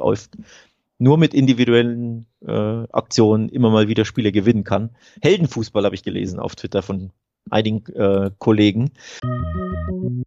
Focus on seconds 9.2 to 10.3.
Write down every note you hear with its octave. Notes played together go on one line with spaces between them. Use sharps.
B2 D#5
E2
F#3
E2
F#3
B2